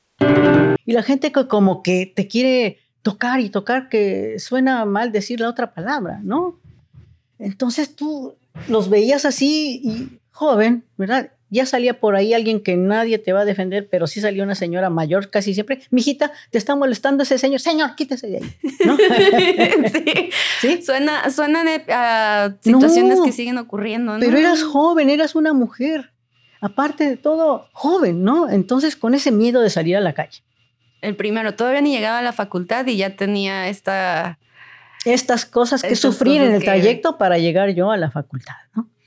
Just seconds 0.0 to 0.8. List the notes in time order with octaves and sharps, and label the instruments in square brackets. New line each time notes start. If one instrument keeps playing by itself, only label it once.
[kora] C3 [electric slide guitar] D4
[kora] D3
C3
[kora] F3 [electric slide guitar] D4
[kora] D#3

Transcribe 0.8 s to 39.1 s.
Y la gente que como que te quiere tocar y tocar, que suena mal decir la otra palabra, ¿no? Entonces tú los veías así y joven, ¿verdad? Ya salía por ahí alguien que nadie te va a defender, pero sí salió una señora mayor casi siempre. Mijita, te está molestando ese señor. Señor, quítese de ahí. ¿No? sí. Suena, suenan a situaciones que siguen ocurriendo. Pero eras joven, eras una mujer. Aparte de todo, joven, ¿no? Entonces, con ese miedo de salir a la calle. El primero, todavía ni llegaba a la facultad y ya tenía esta estas cosas que sufrir en el trayecto para llegar yo a la facultad, ¿no?